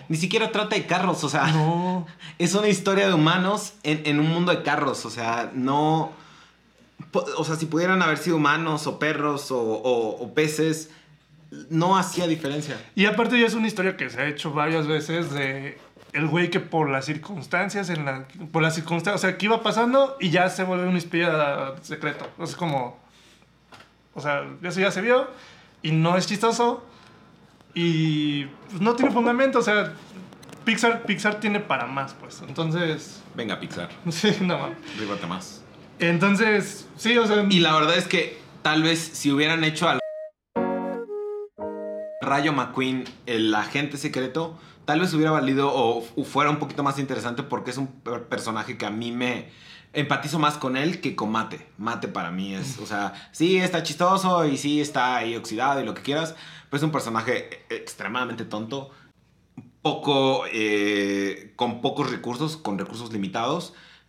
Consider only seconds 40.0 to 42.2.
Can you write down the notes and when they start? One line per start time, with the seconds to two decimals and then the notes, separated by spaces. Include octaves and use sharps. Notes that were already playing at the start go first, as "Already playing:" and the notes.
Already playing: D#5
40.56 F#3 A#3 C#4 C#5
40.68 C#5
40.82 C#5
40.94 A#4
41.07 G#4
41.58 G#3 D#4 A#4 D#5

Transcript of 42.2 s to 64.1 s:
Rayo McQueen el agente secreto, tal vez hubiera valido o, fuera un poquito más interesante porque es un per- personaje que a mí me empatizo más con él que con Mate. Mate para mí es, o sea, sí está chistoso y sí está ahí oxidado y lo que quieras, pero es un personaje e- extremadamente tonto, poco, eh, con pocos recursos, con recursos limitados.